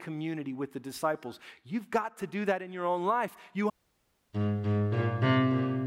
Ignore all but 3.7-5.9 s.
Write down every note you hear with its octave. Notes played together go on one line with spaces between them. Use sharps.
G#2
G#2
A#2
C3
A#2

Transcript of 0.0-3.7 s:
community with the disciples. You've got to do that in your own life. You